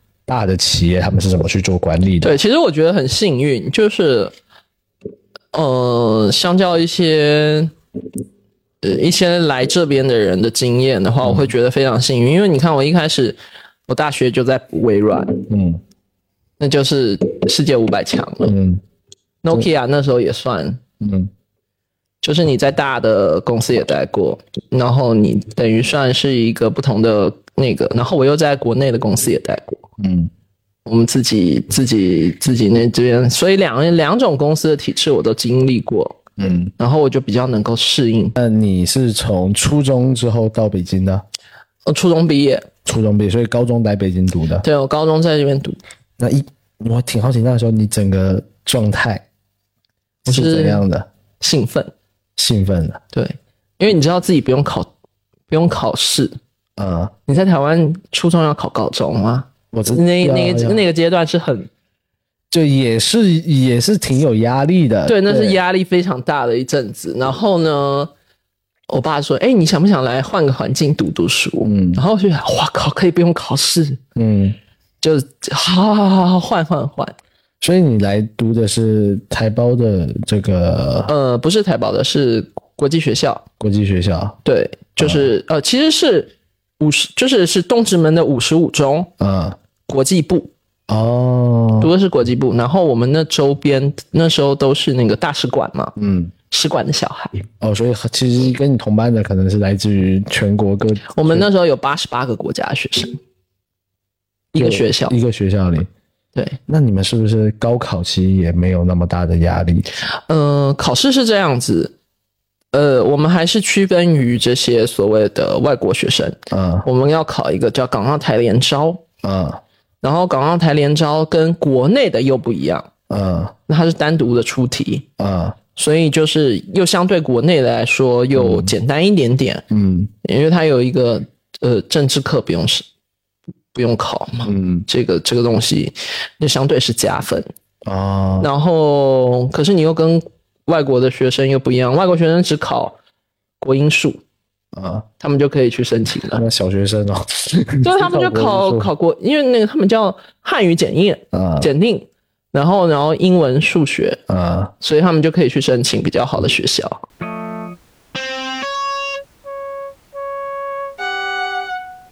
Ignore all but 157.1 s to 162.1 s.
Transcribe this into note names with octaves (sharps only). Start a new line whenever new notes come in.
F3 A3 C#5 D#5
C4
C#5
C#5
C#5
G4 F#5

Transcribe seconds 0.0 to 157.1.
大的企业他们是怎么去做管理的。对，其实我觉得很幸运，就是呃，相较一些呃一些来这边的人的经验的话，我会觉得非常幸运，因为你看我一开始我大学就在微软，嗯。那就是世界五百强了。嗯，Nokia 那时候也算，嗯 就是你在大的公司也待过，然后你等于算是一个不同的那个，然后我又在国内的公司也待过，嗯我们自己自己自己那这边，所以两两种公司的体制我都经历过，嗯。然后我就比较能够适应。那你是从初中之后到北京的？我初中毕业，初中毕业，所以高中来北京读的。对我高中在这边读，那一我挺好奇，那时候你整个状态是是怎样的？兴奋，兴奋的？对，因为你知道自己不用考不用考试，嗯，你在台湾初中要考高中吗？我知那那个那个阶段是很就也是也是挺有压力的。对，那是压力非常大的一阵子。然后呢，我爸说：“哎，你想不想来换个环境读读书？”嗯然后我就想，哇靠，可以不用考试，嗯，就好好好好换换换。所以你来读的是台胞的这个呃，不是台胞的，是国际学校。国际学校。对，就是、呃，其实是五十，就是是东直门的五十五中嗯，国际部，哦，读的是国际部。然后我们那周边那时候都是那个大使馆嘛，嗯，使馆的小孩。哦，所以其实跟你同班的可能是来自于全国各我们那时候有八十八个国家的学生，一个学校。一个学校里。对，那你们是不是高考其实也没有那么大的压力？呃，考试是这样子，呃，我们还是区分于这些所谓的外国学生，嗯我们要考一个叫港澳台联招，嗯然后港澳台联招跟国内的又不一样，嗯那它是单独的出题，嗯所以就是又相对国内来说又简单一点点，嗯。因为它有一个呃政治课不用是不用考嘛，嗯这个这个东西那相对是加分。啊然后，可是你又跟外国的学生又不一样，外国学生只考国英数，啊，他们就可以去申请了。那小学生哦，就他们就考 考国，因为那个他们叫汉语检验啊检定，然后然后英文、数学，啊，所以他们就可以去申请比较好的学校。